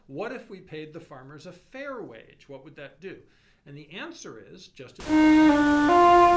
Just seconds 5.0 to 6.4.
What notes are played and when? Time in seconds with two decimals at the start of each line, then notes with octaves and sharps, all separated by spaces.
5.09 D#4
5.49 D4
5.88 F4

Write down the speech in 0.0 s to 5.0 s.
what if we paid the farmers a fair wage? What would that do? And the answer is, just